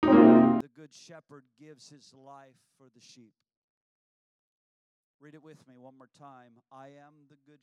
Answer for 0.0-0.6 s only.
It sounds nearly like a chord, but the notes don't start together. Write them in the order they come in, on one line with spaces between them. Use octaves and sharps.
D#4 C4 A#3 F4 C3